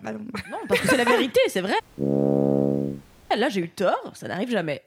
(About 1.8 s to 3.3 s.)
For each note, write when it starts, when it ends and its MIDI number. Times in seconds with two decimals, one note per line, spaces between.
1.99 2.95 37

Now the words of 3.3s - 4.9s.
Là, j'ai eu tort, ça n'arrive jamais.